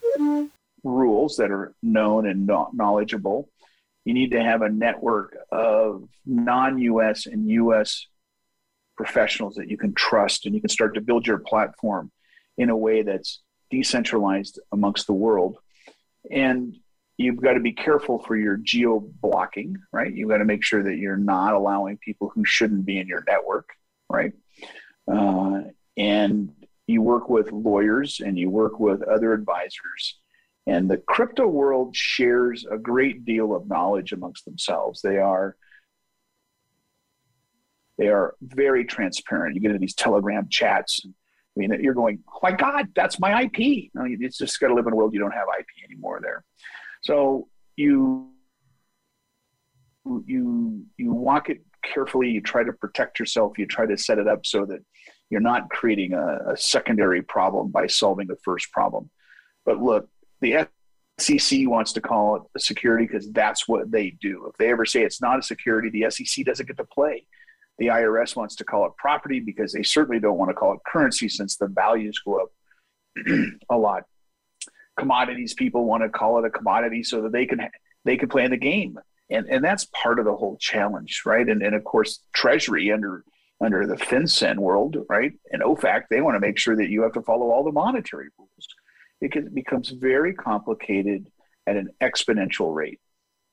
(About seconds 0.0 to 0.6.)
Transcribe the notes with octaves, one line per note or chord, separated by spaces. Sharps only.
A#4
C#5
D4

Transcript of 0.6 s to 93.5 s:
rules that are known and knowledgeable. you need to have a network of non-US and US professionals that you can trust and you can start to build your platform in a way that's decentralized amongst the world. And you've got to be careful for your geo blocking, right? You've got to make sure that you're not allowing people who shouldn't be in your network, right? Uh, and you work with lawyers and you work with other advisors. And the crypto world shares a great deal of knowledge amongst themselves. They are they are very transparent. You get into these Telegram chats. I mean, you're going, oh my God, that's my IP. No, it's just got to live in a world you don't have IP anymore there. So you you you walk it carefully. You try to protect yourself. You try to set it up so that you're not creating a, a secondary problem by solving the first problem. But look, the SEC wants to call it a security because that's what they do. If they ever say it's not a security, the SEC doesn't get to play. The IRS wants to call it property because they certainly don't want to call it currency since the values go up a lot. Commodities people want to call it a commodity so that they can they can play in the game, and and that's part of the whole challenge, right? And and of course, Treasury under under the FinCEN world, right, and OFAC, they want to make sure that you have to follow all the monetary rules. Because it becomes very complicated at an exponential rate.